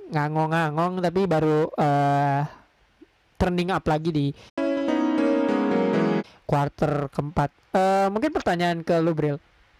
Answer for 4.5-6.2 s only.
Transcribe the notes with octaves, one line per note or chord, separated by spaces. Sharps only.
C#4 E4
E4
B3 D#4
A#3 C#4
G#3 B3
F#3 A#3
E3 G#3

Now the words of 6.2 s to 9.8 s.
quarter keempat. Eh, mungkin pertanyaan ke lu Bril.